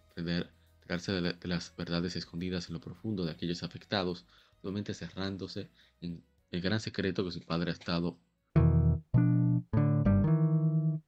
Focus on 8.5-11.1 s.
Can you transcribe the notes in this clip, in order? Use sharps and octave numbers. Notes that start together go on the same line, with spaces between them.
E2 B2 D#3 E3
B2 F3 D4
A2 D3
F#1 G2 G3
D#3 E3